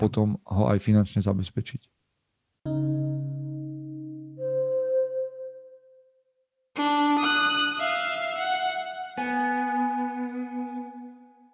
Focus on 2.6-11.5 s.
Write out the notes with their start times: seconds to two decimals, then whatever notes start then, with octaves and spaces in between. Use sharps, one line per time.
2.66 C#3 D#4
4.39 C5
6.76 D4
7.19 D#6 F#6
7.77 E5 F5
8.38 F#5
9.17 B3 G#5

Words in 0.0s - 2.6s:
potom ho aj finančne zabezpečiť.